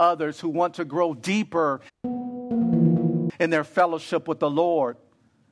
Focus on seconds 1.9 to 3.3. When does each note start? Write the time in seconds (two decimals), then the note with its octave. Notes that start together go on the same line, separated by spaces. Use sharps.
2.04 B3
2.51 A#3
2.61 F3
2.73 E3
2.85 D#3
2.97 E3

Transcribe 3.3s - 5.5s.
in their fellowship with the Lord?